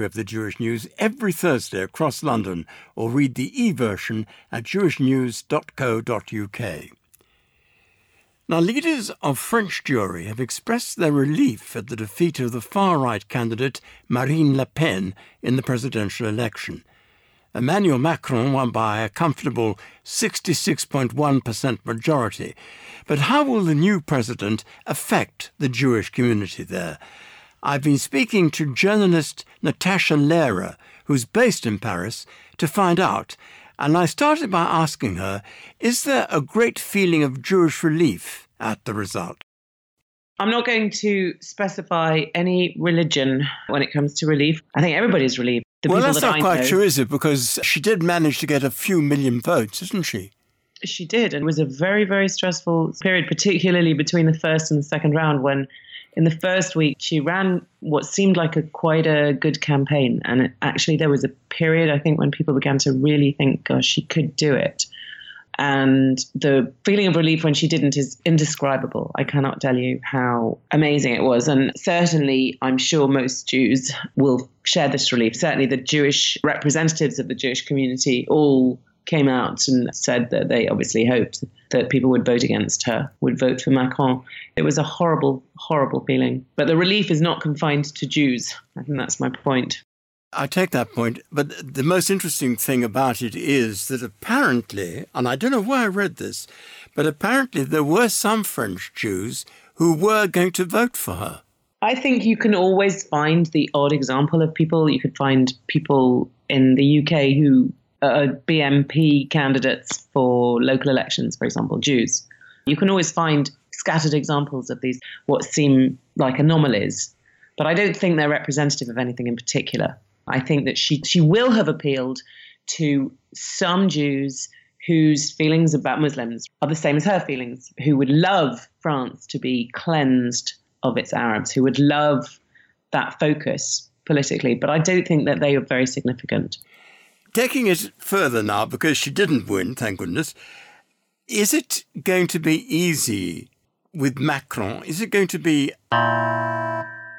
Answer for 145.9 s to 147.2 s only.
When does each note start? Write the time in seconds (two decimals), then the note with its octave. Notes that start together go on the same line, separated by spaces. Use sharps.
145.92 A#2 E4 G6 A6 A#6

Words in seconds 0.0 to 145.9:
of the Jewish News every Thursday across London or read the e version at jewishnews.co.uk. Now, leaders of French Jewry have expressed their relief at the defeat of the far right candidate Marine Le Pen in the presidential election. Emmanuel Macron won by a comfortable 66.1% majority. But how will the new president affect the Jewish community there? I've been speaking to journalist Natasha Lehrer, who's based in Paris, to find out. And I started by asking her Is there a great feeling of Jewish relief at the result? I'm not going to specify any religion when it comes to relief. I think everybody's relieved. The well, that's that not I quite know, true, is it? Because she did manage to get a few million votes, didn't she? She did. And it was a very, very stressful period, particularly between the first and the second round when in the first week, she ran what seemed like a quite a good campaign. And it, actually, there was a period, I think, when people began to really think, gosh, she could do it. And the feeling of relief when she didn't is indescribable. I cannot tell you how amazing it was. And certainly, I'm sure most Jews will share this relief. Certainly, the Jewish representatives of the Jewish community all came out and said that they obviously hoped that people would vote against her, would vote for Macron. It was a horrible, horrible feeling. But the relief is not confined to Jews. I think that's my point. I take that point, but the most interesting thing about it is that apparently, and I don't know where I read this, but apparently there were some French Jews who were going to vote for her. I think you can always find the odd example of people. You could find people in the UK who Uh, uh, are BNP candidates for local elections, for example, Jews. You can always find scattered examples of these, what seem like anomalies, but I don't think they're representative of anything in particular. I think that she she will have appealed to some Jews whose feelings about Muslims are the same as her feelings, who would love France to be cleansed of its Arabs, who would love that focus politically. But I don't think that they are very significant. Taking it further now, because she didn't win, thank goodness, is it going to be easy with Macron? Is it going to be